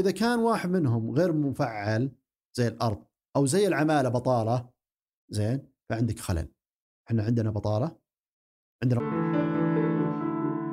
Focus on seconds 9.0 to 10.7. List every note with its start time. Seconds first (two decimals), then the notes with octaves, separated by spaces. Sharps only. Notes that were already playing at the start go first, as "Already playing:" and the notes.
Already playing: D3 A3
9.11 E3
9.33 D4
9.55 E3
9.76 A3
9.98 D3
10.20 E4
10.41 D3